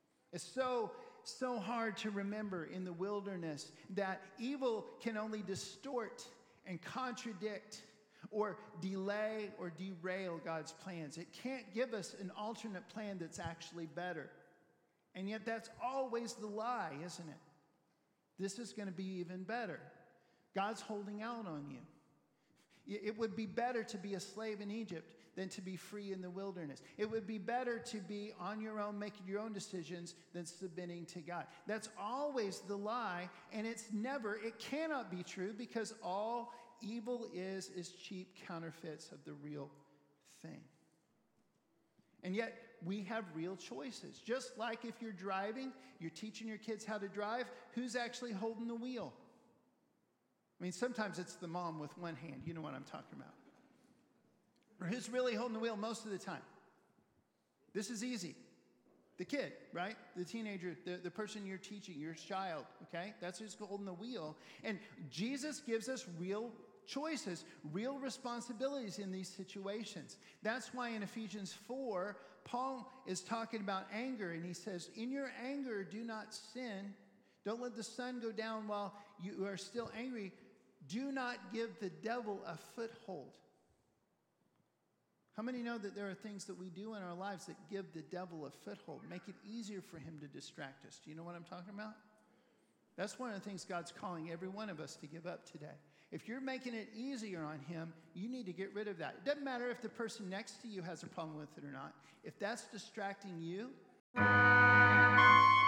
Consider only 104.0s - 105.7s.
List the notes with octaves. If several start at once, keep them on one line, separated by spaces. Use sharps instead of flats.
G#2 B3
C6 C#6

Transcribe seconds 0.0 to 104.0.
It's so, so hard to remember in the wilderness that evil can only distort and contradict or delay or derail God's plans. It can't give us an alternate plan that's actually better. And yet, that's always the lie, isn't it? This is going to be even better. God's holding out on you. It would be better to be a slave in Egypt than to be free in the wilderness. It would be better to be on your own, making your own decisions, than submitting to God. That's always the lie, and it's never, it cannot be true because all evil is is cheap counterfeits of the real thing. And yet, we have real choices. Just like if you're driving, you're teaching your kids how to drive, who's actually holding the wheel? I mean, sometimes it's the mom with one hand. You know what I'm talking about. Or who's really holding the wheel most of the time? This is easy. The kid, right? The teenager, the, the person you're teaching, your child, okay? That's who's holding the wheel. And Jesus gives us real choices, real responsibilities in these situations. That's why in Ephesians 4, Paul is talking about anger, and he says, In your anger, do not sin. Don't let the sun go down while you are still angry. Do not give the devil a foothold. How many know that there are things that we do in our lives that give the devil a foothold, make it easier for him to distract us? Do you know what I'm talking about? That's one of the things God's calling every one of us to give up today. If you're making it easier on him, you need to get rid of that. It doesn't matter if the person next to you has a problem with it or not. If that's distracting you,